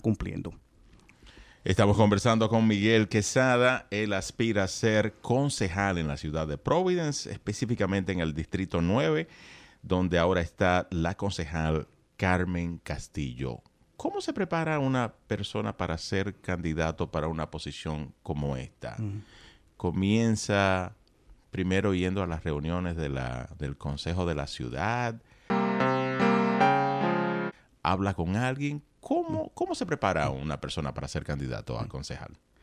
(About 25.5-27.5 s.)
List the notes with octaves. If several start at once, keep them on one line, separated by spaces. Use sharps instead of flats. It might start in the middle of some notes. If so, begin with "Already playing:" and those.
Already playing: C3 G3 A#3
C3
G3 A#3
C#3 G5
F3 G#3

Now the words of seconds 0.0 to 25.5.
cumpliendo. Estamos conversando con Miguel Quesada. Él aspira a ser concejal en la ciudad de Providence, específicamente en el Distrito 9, donde ahora está la concejal Carmen Castillo. ¿Cómo se prepara una persona para ser candidato para una posición como esta? Comienza primero yendo a las reuniones de la, del Consejo de la Ciudad,